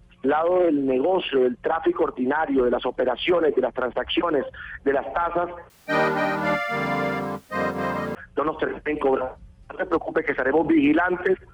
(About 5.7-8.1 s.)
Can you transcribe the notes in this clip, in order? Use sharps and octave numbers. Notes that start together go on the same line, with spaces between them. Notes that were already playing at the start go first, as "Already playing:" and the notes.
D#2 D#3 G3 D4 D#5 G5
D#5 G5
D5 F5
F2 D3 G3 A#3
F2 D3 G3 A#3 C5 D#5
C5 D#5
D#5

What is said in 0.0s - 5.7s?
lado del negocio, del tráfico ordinario, de las operaciones, de las transacciones, de las tasas,